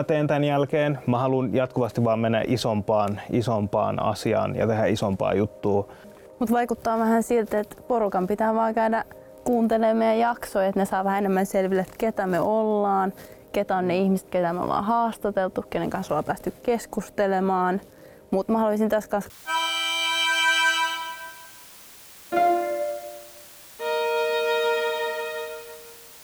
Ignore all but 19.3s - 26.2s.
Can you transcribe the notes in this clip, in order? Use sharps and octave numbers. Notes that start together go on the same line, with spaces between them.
E4 G5
F4 D5 F5
A#4 D#5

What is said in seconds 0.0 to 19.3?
teen tämän jälkeen, mä haluan jatkuvasti vaan mennä isompaan, isompaan asiaan ja tehdä isompaa juttua. Mutta vaikuttaa vähän siltä, että porukan pitää vaan käydä kuuntelemaan meidän jaksoja, että ne saa vähän enemmän selville, että ketä me ollaan, ketä on ne ihmiset, ketä me ollaan haastateltu, kenen kanssa ollaan päästy keskustelemaan. Mutta mä haluaisin tässä kanssa